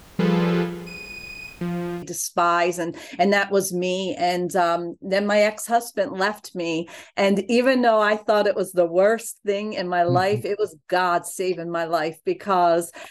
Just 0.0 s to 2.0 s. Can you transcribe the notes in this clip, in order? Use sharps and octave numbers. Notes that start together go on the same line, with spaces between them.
F3 G3 F4 G#4 A4 B4
D#7
F3